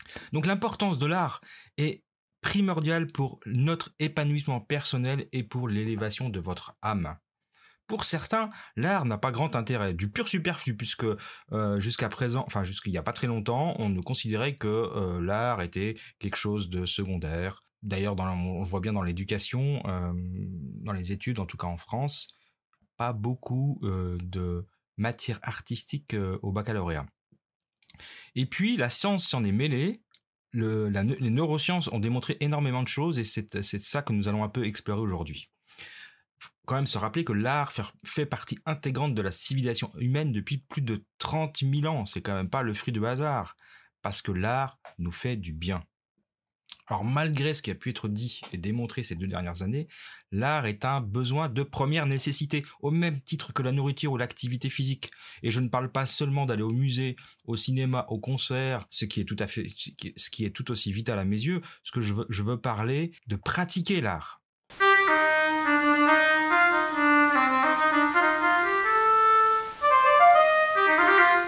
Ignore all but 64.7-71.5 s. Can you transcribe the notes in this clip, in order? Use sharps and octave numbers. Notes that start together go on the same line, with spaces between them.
G4
G4
D#4
D4
D4
D4
D#4
F4
D#4
D4
D4
C4
C4
D#4
D#4
D4
F4
D#4
F4
G4
A4
D5
C5
D5
F5
D#5
G4
D#4
F4
G4
F4